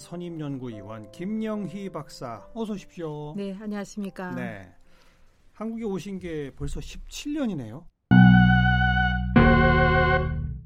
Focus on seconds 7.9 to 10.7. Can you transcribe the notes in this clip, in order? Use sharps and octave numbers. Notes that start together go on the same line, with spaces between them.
B1 F#5
D#1 D#3 A#3 F#4 C5